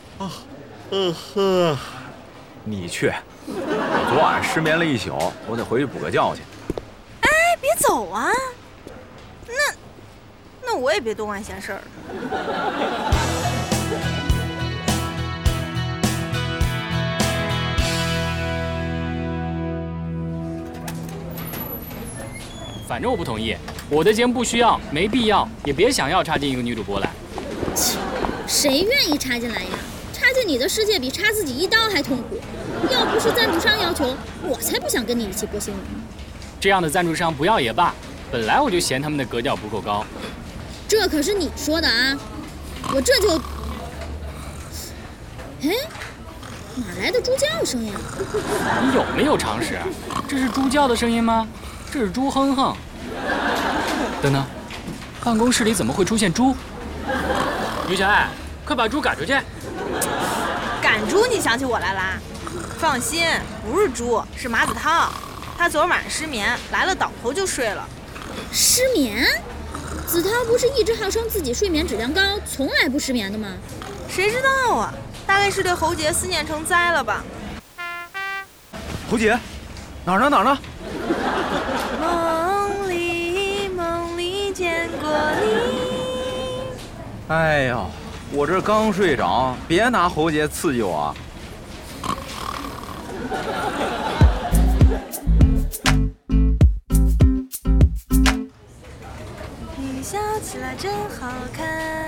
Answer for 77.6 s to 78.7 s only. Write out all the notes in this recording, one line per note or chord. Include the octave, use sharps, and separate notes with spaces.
F4
G4